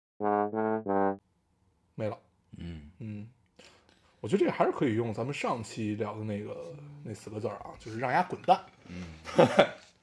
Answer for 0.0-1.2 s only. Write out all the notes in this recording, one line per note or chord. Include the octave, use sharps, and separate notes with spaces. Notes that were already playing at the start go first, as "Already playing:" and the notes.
G#2
A2
G2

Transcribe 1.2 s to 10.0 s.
没了。嗯嗯，我觉得这个还是可以用咱们上期聊的那个那四个字儿啊，就是让丫滚蛋。